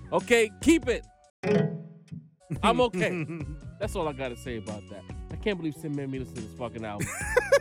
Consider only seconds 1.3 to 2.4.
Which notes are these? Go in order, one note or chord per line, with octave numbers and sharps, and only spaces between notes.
D3 E3 F#3 G#3 D4